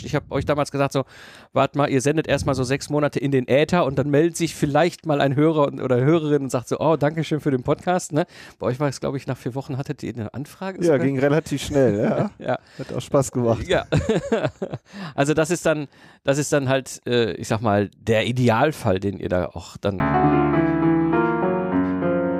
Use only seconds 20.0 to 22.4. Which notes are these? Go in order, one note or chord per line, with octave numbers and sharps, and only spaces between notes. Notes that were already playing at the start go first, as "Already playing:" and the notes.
Already playing: D2 C#3
F#4
D3
F4
E3 E4
E3
A#3 F4
F#3
F#2
F3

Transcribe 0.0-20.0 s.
Ich habe euch damals gesagt, so, wart mal, ihr sendet erstmal so sechs Monate in den Äther und dann meldet sich vielleicht mal ein Hörer oder Hörerin und sagt so, oh, danke schön für den Podcast. Ne? Bei euch war es, glaube ich, nach vier Wochen hattet ihr eine Anfrage. Ja, ging relativ schnell, ja. ja. Hat auch Spaß gemacht. Ja. also das ist dann, das ist dann halt, äh, ich sag mal, der Idealfall, den ihr da auch dann